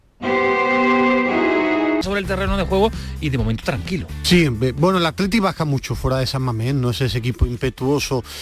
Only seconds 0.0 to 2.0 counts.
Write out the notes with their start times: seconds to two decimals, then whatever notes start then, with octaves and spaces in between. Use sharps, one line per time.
0.22 B3 G4 C5
1.26 D#4 E4 F#4 G#4